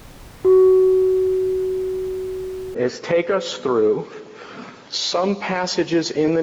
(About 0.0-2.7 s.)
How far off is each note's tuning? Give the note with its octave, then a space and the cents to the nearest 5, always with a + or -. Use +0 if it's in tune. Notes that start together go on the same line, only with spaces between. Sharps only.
F#4 +20